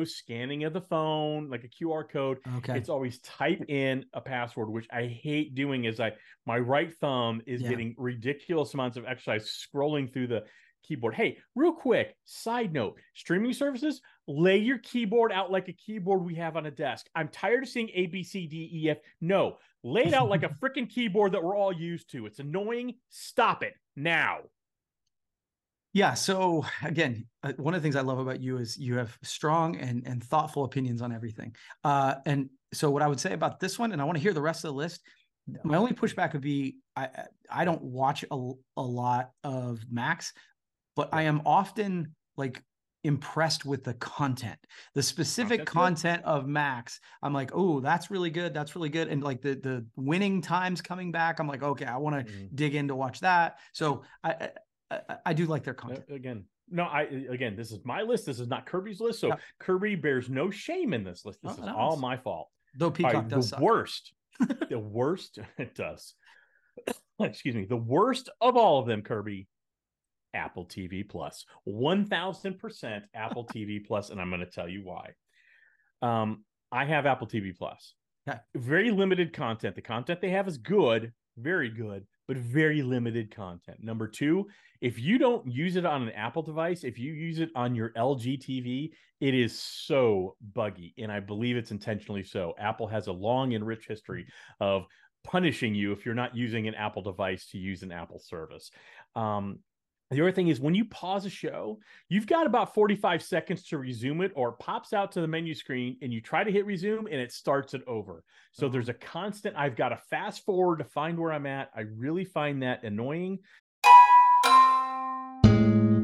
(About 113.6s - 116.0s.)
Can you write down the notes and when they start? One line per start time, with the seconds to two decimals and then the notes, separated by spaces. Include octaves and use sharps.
113.84 G#5 B5
114.44 C4 E6
115.43 A2 G#3